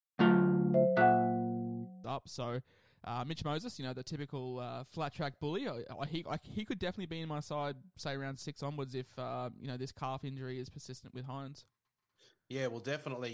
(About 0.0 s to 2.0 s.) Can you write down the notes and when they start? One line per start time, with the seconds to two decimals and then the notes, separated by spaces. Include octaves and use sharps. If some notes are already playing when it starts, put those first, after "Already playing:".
0.19 D2 F#3 A3 F4
0.74 C5 E5
0.97 A#2 E5 F#5 F#6